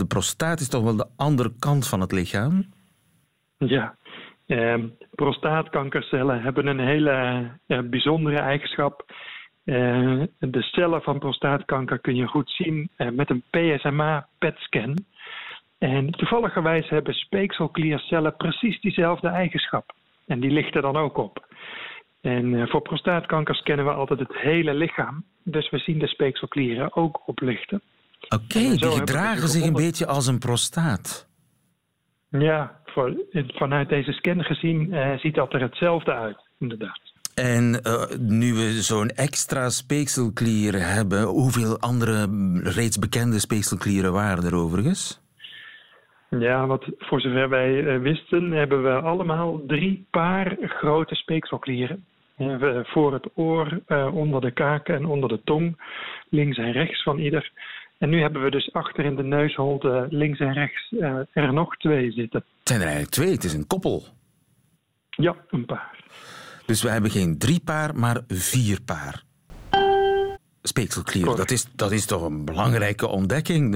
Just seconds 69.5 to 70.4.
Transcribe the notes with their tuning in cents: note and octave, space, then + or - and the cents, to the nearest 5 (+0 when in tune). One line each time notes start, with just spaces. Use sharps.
G4 +0 G5 +5